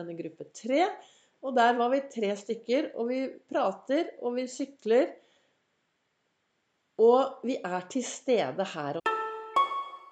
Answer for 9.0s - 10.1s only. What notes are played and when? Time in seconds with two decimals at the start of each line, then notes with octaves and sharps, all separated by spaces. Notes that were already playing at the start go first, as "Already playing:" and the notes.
9.06 A4
9.56 C#6